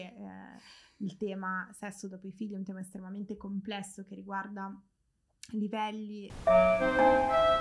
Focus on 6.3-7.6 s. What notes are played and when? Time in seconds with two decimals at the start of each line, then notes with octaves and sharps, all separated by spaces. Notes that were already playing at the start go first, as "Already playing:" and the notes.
6.47 F#3 E5 D6
6.80 C4 D#4 C5
6.99 D4 A5
7.30 E5